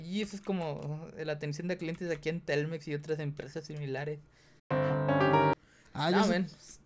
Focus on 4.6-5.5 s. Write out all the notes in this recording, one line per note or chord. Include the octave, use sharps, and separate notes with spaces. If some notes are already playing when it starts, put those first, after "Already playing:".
G1 C4
G1
G2 C#4
G4
D#3
A#4